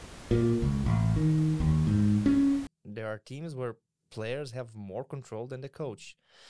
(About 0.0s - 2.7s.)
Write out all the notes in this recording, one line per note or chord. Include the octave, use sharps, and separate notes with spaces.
A#2
C#2
A1
D#3
D#2
G#2
C#4